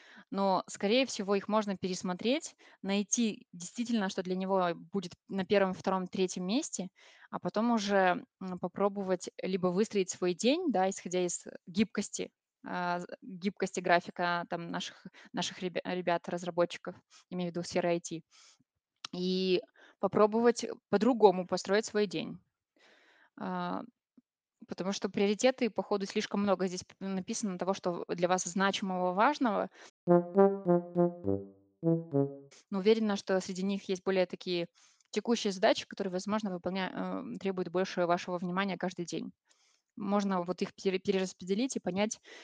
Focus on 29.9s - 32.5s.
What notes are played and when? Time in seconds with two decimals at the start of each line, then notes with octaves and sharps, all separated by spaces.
30.08 F3
30.36 G3
30.67 F3
30.96 F3
31.25 G2
31.84 E3
32.13 C#3